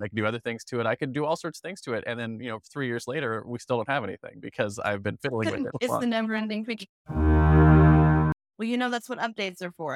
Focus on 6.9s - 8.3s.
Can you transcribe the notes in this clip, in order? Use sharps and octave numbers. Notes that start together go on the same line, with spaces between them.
D#2 D#3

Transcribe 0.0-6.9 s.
I can do other things to it. I can do all sorts of things to it. And then, you know, three years later, we still don't have anything because I've been fiddling with it. It's Well, the never ending.